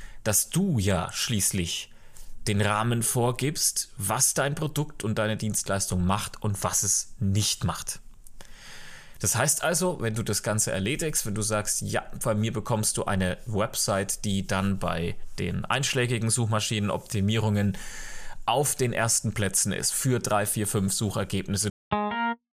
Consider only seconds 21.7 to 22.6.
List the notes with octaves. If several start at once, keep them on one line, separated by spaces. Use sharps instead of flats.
G#3
A#3 A#4